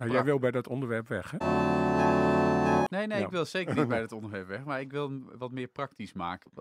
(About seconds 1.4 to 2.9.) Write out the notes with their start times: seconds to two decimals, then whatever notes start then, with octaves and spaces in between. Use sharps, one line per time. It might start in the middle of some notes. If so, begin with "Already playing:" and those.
Already playing: F2 D3 F#3 A3 A5
1.99 G#5
2.06 A5
2.65 G#5